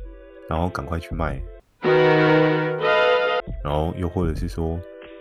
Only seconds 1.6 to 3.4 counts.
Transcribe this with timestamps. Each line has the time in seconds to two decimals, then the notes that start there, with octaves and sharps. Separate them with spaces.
1.83 D#3 F#4 A#4 B4
2.81 A4 B4 D#5 F5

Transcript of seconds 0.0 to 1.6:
然后赶快去卖，